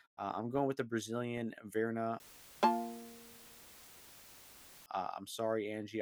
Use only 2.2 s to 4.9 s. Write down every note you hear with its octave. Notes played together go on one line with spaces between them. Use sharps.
A#3 F4 A5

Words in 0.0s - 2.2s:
uh, I'm going with the Brazilian Virna.